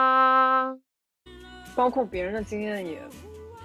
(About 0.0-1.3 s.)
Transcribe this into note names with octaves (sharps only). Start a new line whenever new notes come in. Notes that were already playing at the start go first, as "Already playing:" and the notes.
Already playing: C4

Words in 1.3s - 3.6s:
包括别人的经验也